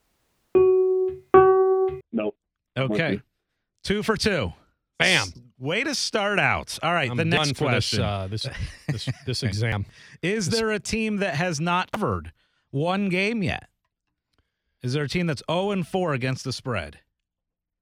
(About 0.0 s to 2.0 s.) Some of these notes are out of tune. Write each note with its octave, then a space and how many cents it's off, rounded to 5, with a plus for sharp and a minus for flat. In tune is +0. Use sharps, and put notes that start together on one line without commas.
F#4 +15
F#4 +40